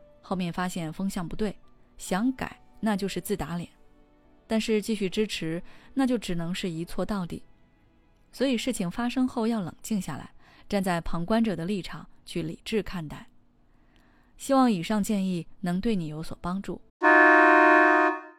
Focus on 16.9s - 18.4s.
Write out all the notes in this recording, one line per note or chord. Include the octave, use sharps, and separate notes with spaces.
D#4 F4 F#4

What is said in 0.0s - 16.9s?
后面发现风向不对，想改那就是自打脸；但是继续支持，那就只能是一错到底，所以事情发生后要冷静下来，站在旁观者的立场去理智看待。希望以上建议能对你有所帮助。